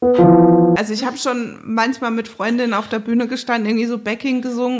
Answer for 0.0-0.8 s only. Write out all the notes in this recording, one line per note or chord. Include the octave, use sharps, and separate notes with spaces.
B3
F3
E3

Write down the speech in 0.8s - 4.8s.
Also ich habe schon manchmal mit Freundinnen auf der Bühne gestanden, irgendwie so Backing gesungen